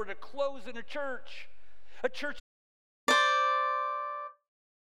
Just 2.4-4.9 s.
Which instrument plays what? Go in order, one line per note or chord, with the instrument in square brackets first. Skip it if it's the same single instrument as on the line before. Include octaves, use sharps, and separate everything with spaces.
[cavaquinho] C5 D5